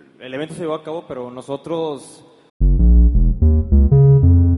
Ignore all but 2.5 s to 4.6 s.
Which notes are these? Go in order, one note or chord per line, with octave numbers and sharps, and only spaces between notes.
F#1
A#1
E1
D#2
C#2
C#3
F2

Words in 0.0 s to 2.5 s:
el evento se llevó a cabo, pero nosotros